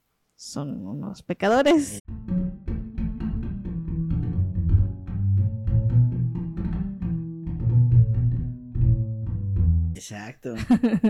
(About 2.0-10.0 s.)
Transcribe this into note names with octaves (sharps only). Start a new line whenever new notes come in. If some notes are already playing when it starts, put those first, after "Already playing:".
A3
F#3
G3
A3
A3
A3
A3
G3
E3
E3
D3
E2
F#2
E2
G2
F#2
G2
A2
A2
B2
E3
E3
G3
A3
G3
E3
D3
A2
B2
A2
B2
C#3
B2
B2
A2
G2
E2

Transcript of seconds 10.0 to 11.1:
Exacto.